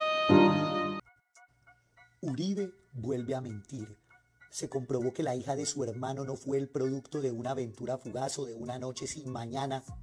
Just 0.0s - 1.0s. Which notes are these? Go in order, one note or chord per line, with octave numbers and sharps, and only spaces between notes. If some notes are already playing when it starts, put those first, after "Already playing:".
Already playing: D#5
D#3 G3 D4 F4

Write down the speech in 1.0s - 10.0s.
Uribe vuelve a mentir se comprobó que la hija de su hermano no fue el producto de una aventura fugaz o de una noche sin mañana,